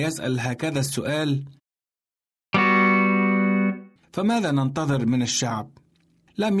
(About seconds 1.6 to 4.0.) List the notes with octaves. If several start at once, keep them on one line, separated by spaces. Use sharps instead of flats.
G3 B3 F#4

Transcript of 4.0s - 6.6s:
فماذا ننتظر من الشعب؟ لم